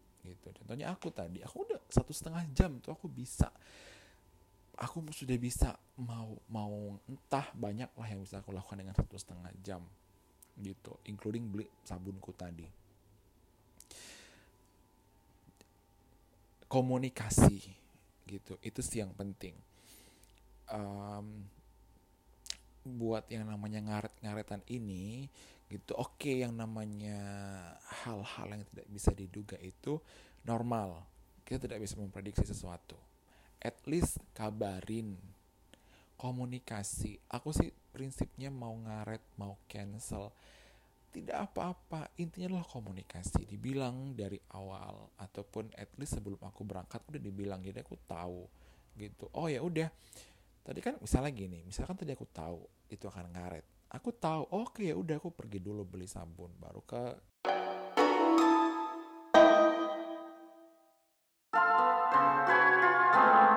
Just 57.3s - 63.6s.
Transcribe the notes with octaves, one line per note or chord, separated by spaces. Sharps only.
F#3 D5 G5
D4 F4 F#4 A4 B4 G#5 A#5
E4
A5 D#6
E4 D#5 G5
A4 F5 C6
B3
C#3 C5
F#4 B4 C#5 G#5
F4
G#3 A3 B3 C4